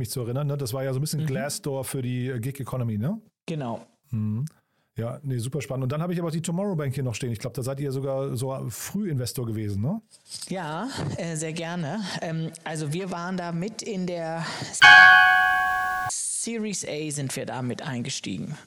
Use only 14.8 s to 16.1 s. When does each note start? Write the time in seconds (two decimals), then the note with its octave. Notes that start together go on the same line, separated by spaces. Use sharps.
14.82 F#5 G#5 C#6 F#6 G6